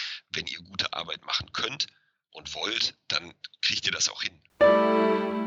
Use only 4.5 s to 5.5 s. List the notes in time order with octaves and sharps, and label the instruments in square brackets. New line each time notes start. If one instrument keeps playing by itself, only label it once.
[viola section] G3 A3 E4 [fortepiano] D5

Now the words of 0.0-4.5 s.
wenn ihr gute Arbeit machen könnt, und wollt, dann kriegt ihr das auch hin.